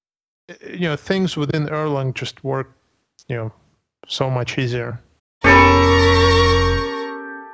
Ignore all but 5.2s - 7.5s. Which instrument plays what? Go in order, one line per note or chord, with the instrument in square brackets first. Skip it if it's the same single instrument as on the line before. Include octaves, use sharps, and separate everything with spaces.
[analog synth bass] F1 [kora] B3 C#4 [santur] G4 A4 [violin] A#4 C#6